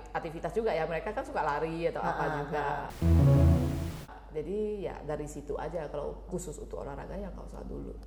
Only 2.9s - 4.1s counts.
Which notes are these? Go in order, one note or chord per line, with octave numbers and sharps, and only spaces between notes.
E2
C#3
E2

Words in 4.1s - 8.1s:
Jadi ya dari situ aja kalau khusus untuk olahraga ya nggak usah dulu.